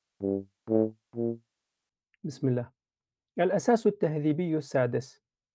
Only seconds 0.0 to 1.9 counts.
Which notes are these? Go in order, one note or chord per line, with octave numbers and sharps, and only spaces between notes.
G2
A2
A#2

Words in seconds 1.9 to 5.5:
بسم الله. الأساس التهذيبي السادس.